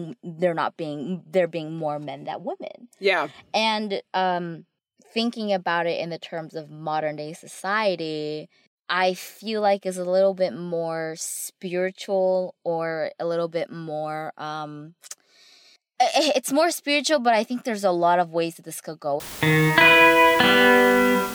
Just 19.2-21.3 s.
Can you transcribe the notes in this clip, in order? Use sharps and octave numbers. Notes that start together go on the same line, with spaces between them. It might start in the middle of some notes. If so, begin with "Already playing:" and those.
D#3
E4 B4
G3 B3